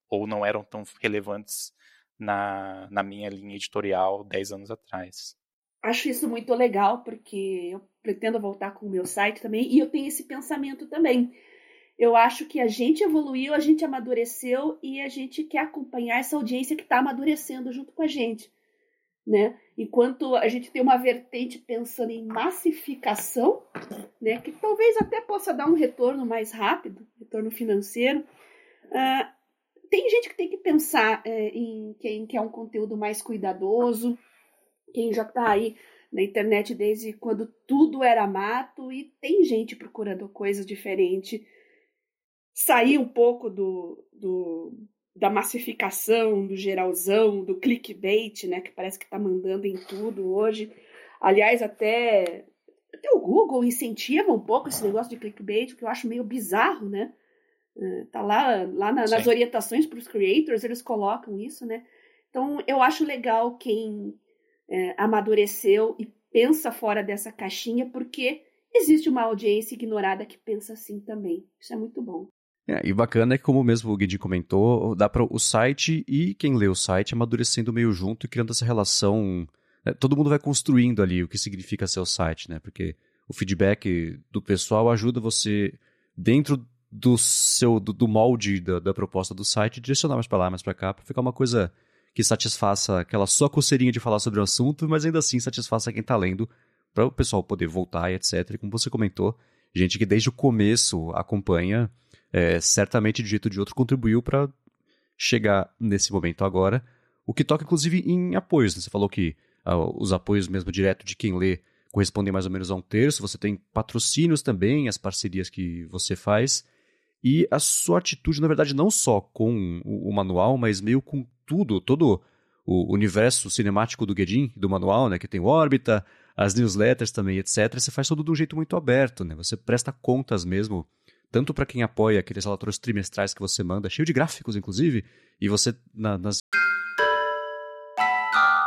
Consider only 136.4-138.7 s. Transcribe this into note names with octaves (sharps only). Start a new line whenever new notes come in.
F6 G6 C7 D#7
A4 D5 B5 G6 G#6
F#5 A5 B5 E6 B6
G5 D6 D#6 F6 F#6